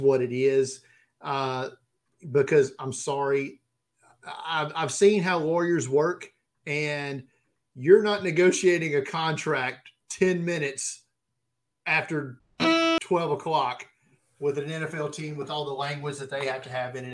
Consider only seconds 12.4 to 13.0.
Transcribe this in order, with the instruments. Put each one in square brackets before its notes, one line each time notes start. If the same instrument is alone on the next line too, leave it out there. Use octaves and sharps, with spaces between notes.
[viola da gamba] E4